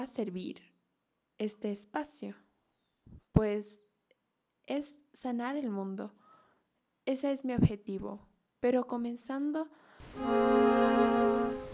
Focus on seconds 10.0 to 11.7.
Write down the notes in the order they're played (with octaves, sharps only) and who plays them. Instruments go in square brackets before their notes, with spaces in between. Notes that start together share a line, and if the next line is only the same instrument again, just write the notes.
[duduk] A#3 [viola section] C4 G#4